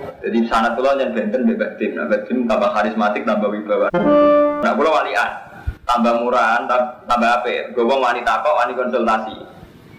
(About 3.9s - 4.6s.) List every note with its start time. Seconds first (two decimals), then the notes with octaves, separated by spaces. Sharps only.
3.93 F3
3.98 G#3
4.04 D4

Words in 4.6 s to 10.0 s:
Nah kula walian, tambah murahan, tambah apa? Gue wani takok, wani konsultasi.